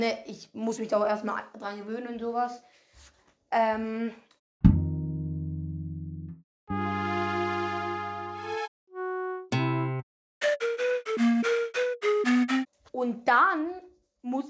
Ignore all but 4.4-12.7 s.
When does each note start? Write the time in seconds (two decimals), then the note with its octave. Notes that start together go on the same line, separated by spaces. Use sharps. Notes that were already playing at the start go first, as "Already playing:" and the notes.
4.64 F2 D#3
6.70 G2 F4 G#4
8.29 A4 G#5
8.90 F#4
9.52 C3 E4
10.42 D5
10.61 A#4
10.78 B4
11.06 A4
11.18 A#3
11.44 A#4
11.75 B4
12.02 G#4
12.25 B3
12.49 C4